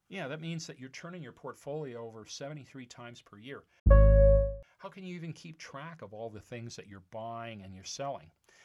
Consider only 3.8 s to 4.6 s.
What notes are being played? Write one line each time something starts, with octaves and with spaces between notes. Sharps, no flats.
G#1 C#5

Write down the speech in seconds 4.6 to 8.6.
How can you even keep track of all the things that you're buying and you're selling?